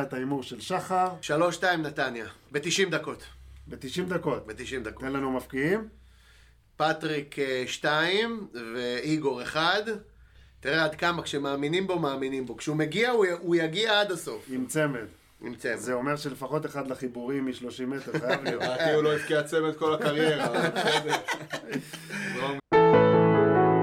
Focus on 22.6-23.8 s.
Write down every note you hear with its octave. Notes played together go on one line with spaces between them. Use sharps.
E3 A4
A2 B4
E3 A4
E3 G#4
E3 F#4